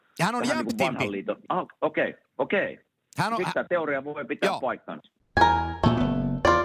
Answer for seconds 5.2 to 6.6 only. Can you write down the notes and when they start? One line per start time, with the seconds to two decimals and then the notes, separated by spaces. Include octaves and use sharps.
5.37 E2 A#4 G#5
5.84 D2 A#2 A3
5.97 F#1 B3
6.45 E2 F4 D5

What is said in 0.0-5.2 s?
ja hän on jämptimpi. Niin ah, okei, okei. Hän on, Sitten teoria voi pitää joo, paikkansa.